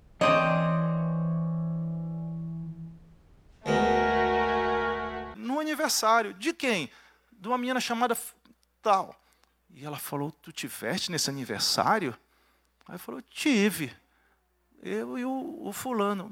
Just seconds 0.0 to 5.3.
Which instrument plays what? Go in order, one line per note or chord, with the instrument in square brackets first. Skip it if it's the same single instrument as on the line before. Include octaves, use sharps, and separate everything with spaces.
[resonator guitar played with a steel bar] D3 C4 D#5 [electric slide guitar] E3 C#5
[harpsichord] D2 G#3 B3 [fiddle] A3 F#4 [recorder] A#4 [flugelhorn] G#5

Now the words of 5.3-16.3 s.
No aniversário. De quem? De uma menina chamada tal. E ela falou: Tu tiveste nesse aniversário? Aí falou: Tive. Eu e o, o fulano.